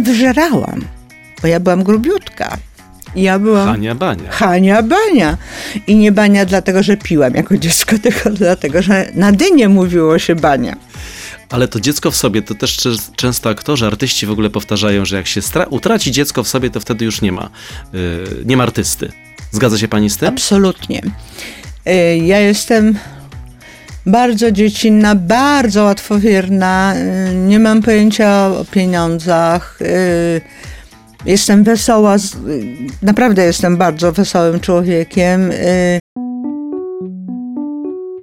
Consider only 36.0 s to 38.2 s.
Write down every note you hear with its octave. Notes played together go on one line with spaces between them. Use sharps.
B3
D4
F#4
F#3
B3
D4
F#4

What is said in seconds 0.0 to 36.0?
wyżerałam, bo ja byłam grubiutka. Ja byłam Hania Bania. Hania Bania. I nie Bania dlatego, że piłam jako dziecko, tylko dlatego, że na dynie mówiło się Bania. Ale to dziecko w sobie, to też czę- często aktorzy, artyści w ogóle powtarzają, że jak się utraci dziecko w sobie, to wtedy już nie ma, yy, nie ma artysty. Zgadza się pani z tym? Absolutnie. Y, Ja jestem bardzo dziecinna, bardzo łatwowierna, y, nie mam pojęcia o pieniądzach. y, Jestem wesoła, y, naprawdę jestem bardzo wesołym człowiekiem.